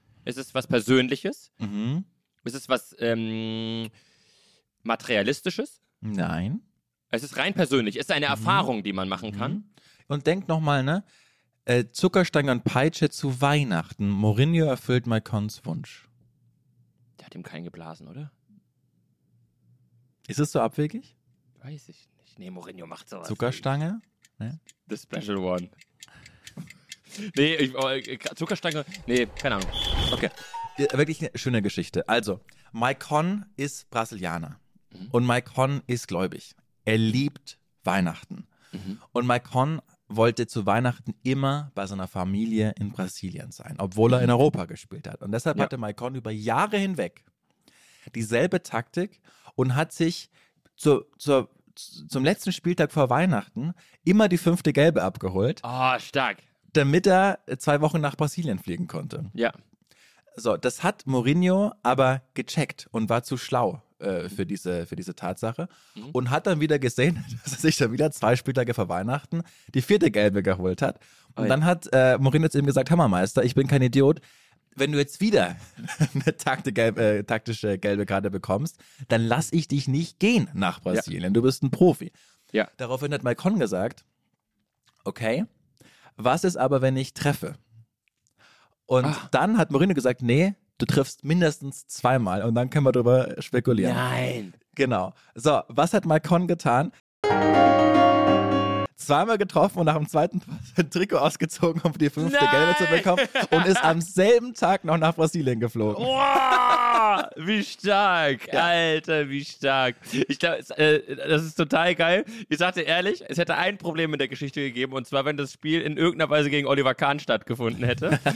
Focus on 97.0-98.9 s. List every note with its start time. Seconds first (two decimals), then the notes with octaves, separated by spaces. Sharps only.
97.24 G#4
97.29 G#2 G3 G4 A#4
97.41 D#4 G4
97.53 C#4 F4
97.66 C#4
97.79 D#4
97.94 C#4 F4
98.12 D#4
98.27 G#2 G3 C#4
98.51 C#4